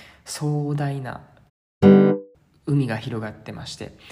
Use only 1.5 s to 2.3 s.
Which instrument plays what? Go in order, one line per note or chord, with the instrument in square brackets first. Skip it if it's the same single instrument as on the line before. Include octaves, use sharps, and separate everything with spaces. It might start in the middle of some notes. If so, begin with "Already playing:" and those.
[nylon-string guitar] D3 G3 B3 D#4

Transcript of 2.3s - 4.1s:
海が広がってまして、